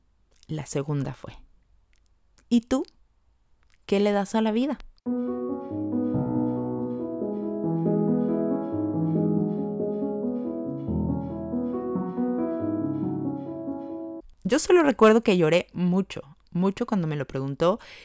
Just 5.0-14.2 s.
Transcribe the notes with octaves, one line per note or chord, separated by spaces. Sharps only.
B3
F#4
C#4
G#2
B3
B1
B3
F#4
B3
E4
G#3
E4
E3
G#3
B3
E4
C#4
G#2
E3
G#3
F#3
C#4
G#3
C#4
B3
E4
C#3
E1
C#4
E4
B3
F#4
F#3
B3
E4
G#2
C#3
F#3
C#4
E4
C#4
E4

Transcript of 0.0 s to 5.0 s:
La segunda fue, ¿y tú? ¿Qué le das a la vida?